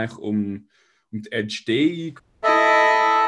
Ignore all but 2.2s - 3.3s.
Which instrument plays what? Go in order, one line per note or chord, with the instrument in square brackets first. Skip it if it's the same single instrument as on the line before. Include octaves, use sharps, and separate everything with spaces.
[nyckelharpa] E4 D#5 [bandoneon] A4 E5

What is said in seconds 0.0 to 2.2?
eigentlich um, die Entstehung